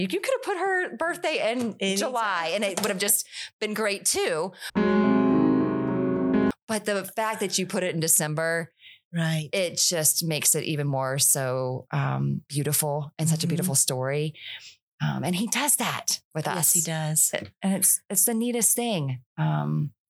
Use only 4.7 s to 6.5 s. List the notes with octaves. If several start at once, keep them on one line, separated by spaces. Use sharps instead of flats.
F#3 G#3
C3
D#3
C3
F#3
C3
G#3